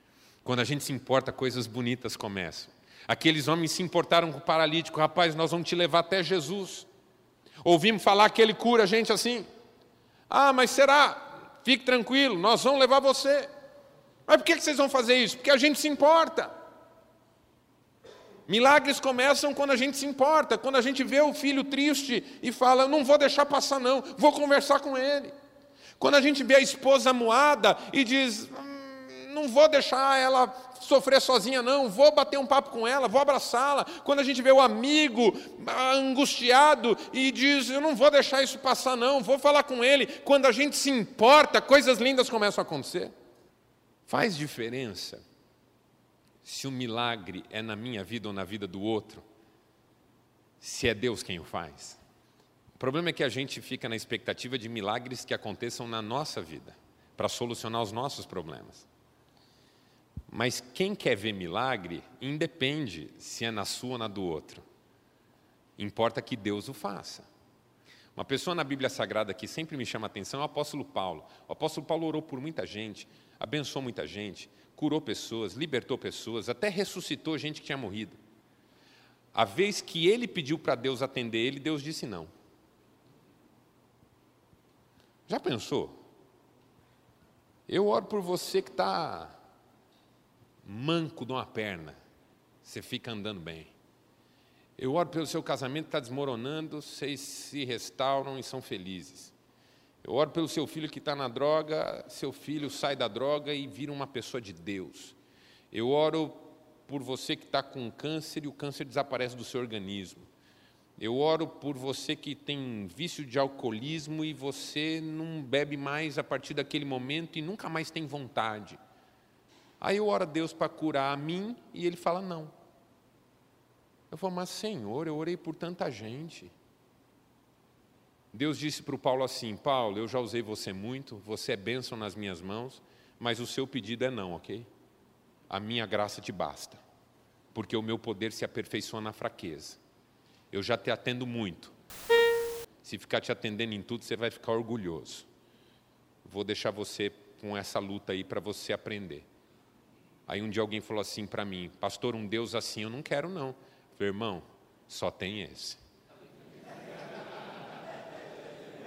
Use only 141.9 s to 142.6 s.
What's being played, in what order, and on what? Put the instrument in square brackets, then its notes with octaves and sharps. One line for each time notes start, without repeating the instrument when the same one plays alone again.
[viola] A#4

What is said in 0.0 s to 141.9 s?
Quando a gente se importa, coisas bonitas começam. Aqueles homens se importaram com o paralítico. Rapaz, nós vamos te levar até Jesus. Ouvimos falar que ele cura a gente assim. Ah, mas será? Fique tranquilo, nós vamos levar você. Mas por que vocês vão fazer isso? Porque a gente se importa. Milagres começam quando a gente se importa, quando a gente vê o filho triste e fala: não vou deixar passar, não, vou conversar com ele. Quando a gente vê a esposa moada e diz: hum, não vou deixar ela sofrer sozinha, não, vou bater um papo com ela, vou abraçá-la. Quando a gente vê o amigo angustiado e diz: Eu não vou deixar isso passar, não, vou falar com ele. Quando a gente se importa, coisas lindas começam a acontecer. Faz diferença se o milagre é na minha vida ou na vida do outro, se é Deus quem o faz. O problema é que a gente fica na expectativa de milagres que aconteçam na nossa vida, para solucionar os nossos problemas. Mas quem quer ver milagre, independe se é na sua ou na do outro. Importa que Deus o faça. Uma pessoa na Bíblia Sagrada que sempre me chama a atenção é o apóstolo Paulo. O apóstolo Paulo orou por muita gente, abençoou muita gente, curou pessoas, libertou pessoas, até ressuscitou gente que tinha morrido. A vez que ele pediu para Deus atender ele, Deus disse não. Já pensou? Eu oro por você que está manco de uma perna, você fica andando bem. Eu oro pelo seu casamento que está desmoronando, vocês se restauram e são felizes. Eu oro pelo seu filho que está na droga, seu filho sai da droga e vira uma pessoa de Deus. Eu oro por você que está com câncer e o câncer desaparece do seu organismo. Eu oro por você que tem vício de alcoolismo e você não bebe mais a partir daquele momento e nunca mais tem vontade. Aí eu oro a Deus para curar a mim e ele fala não. Eu falo, mas Senhor, eu orei por tanta gente. Deus disse para o Paulo assim: Paulo, eu já usei você muito, você é bênção nas minhas mãos, mas o seu pedido é não, ok? A minha graça te basta, porque o meu poder se aperfeiçoa na fraqueza. Eu já te atendo muito,